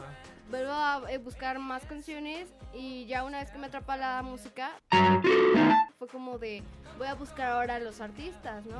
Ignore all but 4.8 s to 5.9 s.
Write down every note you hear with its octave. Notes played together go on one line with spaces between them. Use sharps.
G2 F#3 A#5
F4 F#4 A4
A3 B3 C4 D#4
A5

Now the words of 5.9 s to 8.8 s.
fue como de, voy a buscar ahora a los artistas, ¿no?